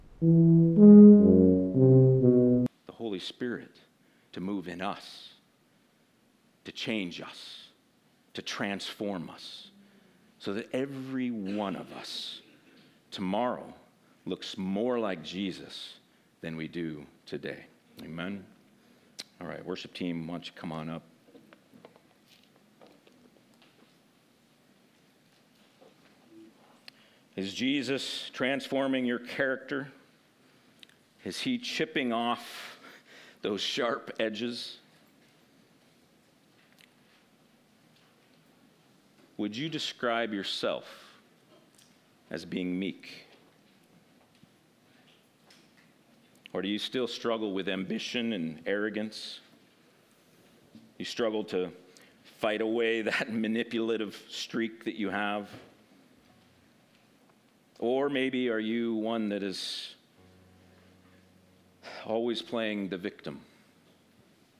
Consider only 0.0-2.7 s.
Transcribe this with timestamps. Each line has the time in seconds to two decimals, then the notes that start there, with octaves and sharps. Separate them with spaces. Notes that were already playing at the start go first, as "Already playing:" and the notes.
0.22 E3
0.77 G#3
1.19 F#2
1.75 C3
2.21 B2